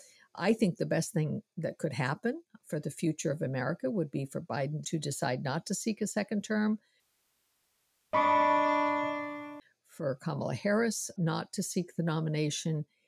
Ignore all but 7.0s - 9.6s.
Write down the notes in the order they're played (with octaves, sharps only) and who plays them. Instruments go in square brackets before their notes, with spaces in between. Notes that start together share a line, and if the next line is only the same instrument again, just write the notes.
[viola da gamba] D4 [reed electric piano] D#5 B5 C#6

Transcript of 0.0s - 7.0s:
I think the best thing that could happen for the future of America would be for Biden to decide not to seek a second term,